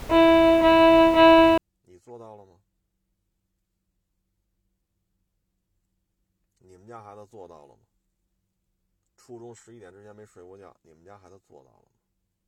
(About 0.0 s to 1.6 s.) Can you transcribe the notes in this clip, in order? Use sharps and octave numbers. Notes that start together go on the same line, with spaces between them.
E4
E4
E4